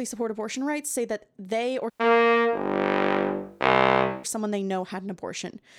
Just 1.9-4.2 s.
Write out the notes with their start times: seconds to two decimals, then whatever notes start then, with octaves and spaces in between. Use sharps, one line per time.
2.00 A#3
2.54 G1
3.61 C2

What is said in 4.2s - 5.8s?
someone they know had an abortion.